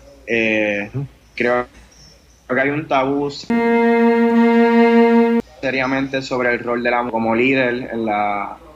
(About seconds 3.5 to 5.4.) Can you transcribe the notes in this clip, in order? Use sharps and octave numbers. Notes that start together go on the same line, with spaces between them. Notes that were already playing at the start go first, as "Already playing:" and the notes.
Already playing: A#3
A#3